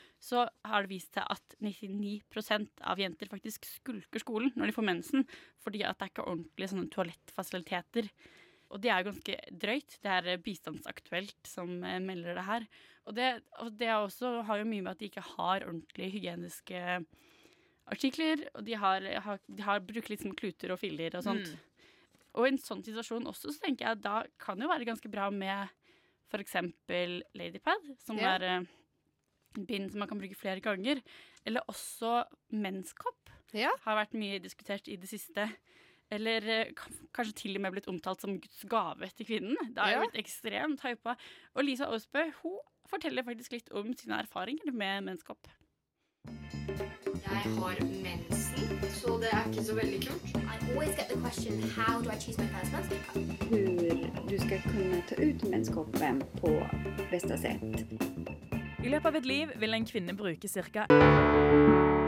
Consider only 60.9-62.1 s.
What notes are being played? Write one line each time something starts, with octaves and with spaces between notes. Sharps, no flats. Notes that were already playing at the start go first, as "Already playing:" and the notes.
Already playing: D3 B4
D2
D2
D3
D3
F#3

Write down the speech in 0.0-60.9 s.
så har det vist seg at 99% av jenter faktisk skulker skolen når de får mensen, fordi at det er ikke ordentlige sånne toalettfasiliteter. Og det er jo ganske drøyt. Det er Bistandsaktuelt som eh, melder det her. Og det, og det er også, har jo mye med at de ikke har ordentlige hygieniske artikler. Og de har, har, de har brukt litt som kluter og filler og sånt. Og i en sånn situasjon også, så tenker jeg at da kan det jo være ganske bra med f.eks. Ladypad, som Ja. er eh, bind som man kan bruke flere ganger. Eller også menskopp. Har vært mye diskutert i det siste. Eller eh, kanskje til og med blitt omtalt som Guds gave til kvinnen. Det har jo Ja. blitt ekstremt hypa. Og Lisa Aasbø hun forteller faktisk litt om sine erfaringer med menskopp. Jeg har mensen, så det er ikke så veldig kult. I always get the question, how do I choose my first menstrual cup? hur du skal kunne ta ut menskoppen på beste sett. I løpet av et liv vil en kvinne bruke ca.